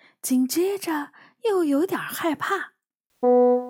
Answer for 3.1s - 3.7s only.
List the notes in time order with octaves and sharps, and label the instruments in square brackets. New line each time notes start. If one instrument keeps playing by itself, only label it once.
[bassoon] B3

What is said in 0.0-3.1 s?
紧接着又有点害怕。